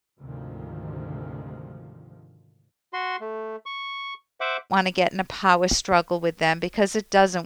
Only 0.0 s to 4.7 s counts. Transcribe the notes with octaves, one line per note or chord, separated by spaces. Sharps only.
D2 G#2 C3 D#3 F3
F#4 C6
A3
C#6
C5 E5 F#5 D6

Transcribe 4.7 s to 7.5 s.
want to get in a power struggle with them because it doesn't